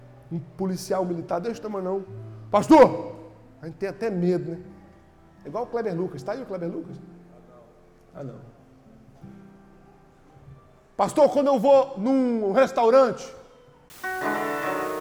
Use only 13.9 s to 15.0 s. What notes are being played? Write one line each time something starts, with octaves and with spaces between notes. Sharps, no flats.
F#4
D3 E3 G#3 D4
A4 E5 A#5
D#3 F#3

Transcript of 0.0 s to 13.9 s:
um policial militar, Deus te não. Pastor! A gente tem até medo, né? É igual o Kleber Lucas. Está aí o Kleber Lucas? Ah, não. Pastor, quando eu vou num restaurante